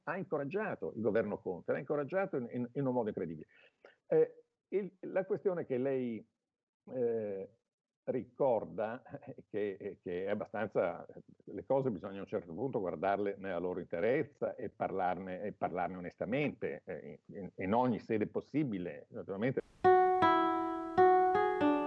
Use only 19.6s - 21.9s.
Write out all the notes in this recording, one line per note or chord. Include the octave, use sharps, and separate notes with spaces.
F#4
E4
F#4
G#4
D4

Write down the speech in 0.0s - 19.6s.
ha incoraggiato, il governo Conte l'ha incoraggiato in, in, in un modo incredibile. Eh, il, la questione che lei eh, ricorda eh, che, eh, che, è abbastanza, le cose bisogna a un certo punto guardarle nella loro interezza e parlarne, e parlarne onestamente eh, in, in, ogni sede possibile. Naturalmente